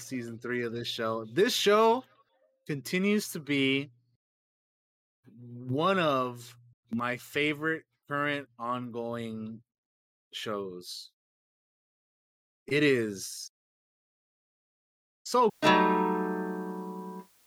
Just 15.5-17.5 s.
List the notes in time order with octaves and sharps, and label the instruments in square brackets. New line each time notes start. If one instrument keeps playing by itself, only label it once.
[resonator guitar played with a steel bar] F#3 G3 A3 D#4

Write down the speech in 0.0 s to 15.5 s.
season three of this show. This show continues to be one of my favorite current ongoing shows. It is so